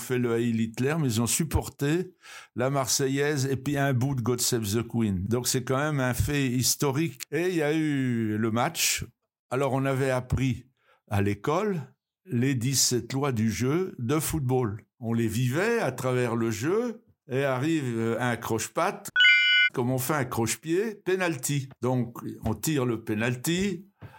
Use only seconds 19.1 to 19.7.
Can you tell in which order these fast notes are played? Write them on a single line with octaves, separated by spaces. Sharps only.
F#6 F#7 C7 D7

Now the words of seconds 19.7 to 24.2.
comme on fait un croche-pied, penalty. Donc, on tire le penalty,